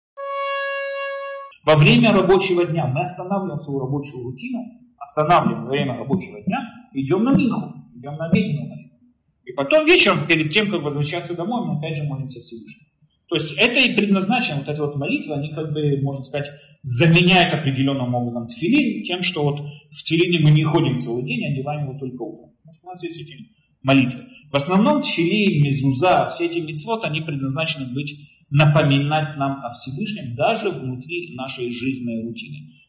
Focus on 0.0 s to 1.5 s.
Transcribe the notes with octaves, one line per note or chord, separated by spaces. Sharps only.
C#5